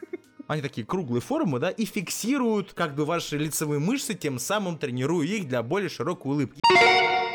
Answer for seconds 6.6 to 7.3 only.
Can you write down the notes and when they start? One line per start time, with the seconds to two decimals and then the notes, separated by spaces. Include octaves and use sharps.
6.64 A#5
6.70 F#4
6.75 F5
6.81 A#4
6.86 F#5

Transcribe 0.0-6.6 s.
они такие круглые формы, да, и фиксируют как бы ваши лицевые мышцы, тем самым тренируя их для более широкой улыбки.